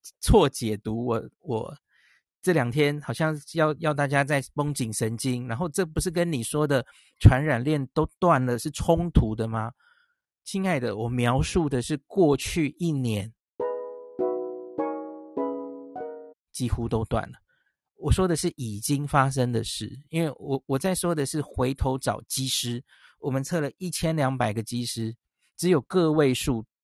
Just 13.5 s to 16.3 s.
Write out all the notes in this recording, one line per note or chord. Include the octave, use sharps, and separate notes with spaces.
G#4 B4 D#5 A#5
D#4 F#4 B4 E5
D#4 A#4 C#5 G#5 C#6
C#4 G#4 B4 E5 B5
A#4 D#5 F#5